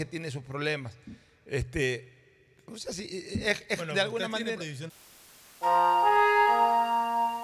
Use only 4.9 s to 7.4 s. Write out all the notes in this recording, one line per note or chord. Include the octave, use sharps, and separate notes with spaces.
F3 A#5
G#4
A#3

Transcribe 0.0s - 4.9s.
que tiene sus problemas, este, o sea, sí, es, es Bueno, de alguna manera... prohibición